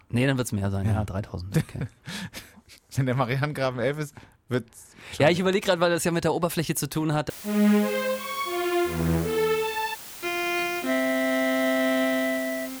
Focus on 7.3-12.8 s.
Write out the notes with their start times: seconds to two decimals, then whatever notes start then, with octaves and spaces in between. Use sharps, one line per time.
7.43 G#3
7.81 C5
8.15 C#6
8.45 F4
8.84 E2
9.21 A4
9.52 A5
10.23 F4
10.86 C4 E5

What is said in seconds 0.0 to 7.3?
Nee, dann wird's mehr sein. Ja, 3.000. Okay. Wenn der Marianengraben 11 ist, wird ja, ich überlege gerade, weil das ja mit der Oberfläche zu tun hat.